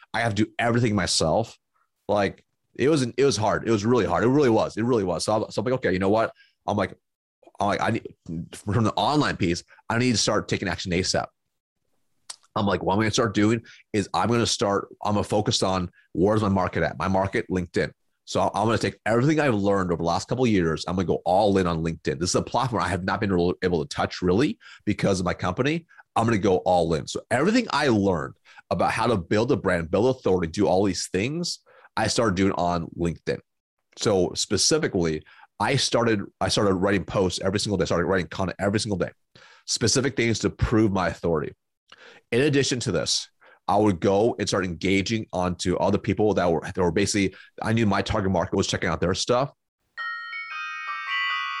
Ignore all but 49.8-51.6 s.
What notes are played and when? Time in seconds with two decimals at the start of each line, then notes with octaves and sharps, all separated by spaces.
49.98 E6 F6 A#6
50.33 C#7
50.50 D#6 F6 G6 D#7
50.87 D6 E6 G6
51.07 C#6 B6 D7 F7 F#7
51.30 D#6 F#6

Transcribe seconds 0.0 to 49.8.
I have to do everything myself. Like it was it was hard. It was really hard. It really was. It really was. So, I, so I'm like, okay, you know what? I'm like, I'm like, I need from the online piece. I need to start taking action ASAP. I'm like, what I'm going to start doing is I'm going to start, I'm going to focus on where's my market at? My market, LinkedIn. So I'm going to take everything I've learned over the last couple of years. I'm going to go all in on LinkedIn. This is a platform I have not been able to touch really because of my company. I'm going to go all in. So everything I learned about how to build a brand, build authority, do all these things, I started doing on LinkedIn. So specifically, I started I started writing posts every single day. Started writing content every single day, specific things to prove my authority. In addition to this, I would go and start engaging onto other people that were that were basically I knew my target market was checking out their stuff.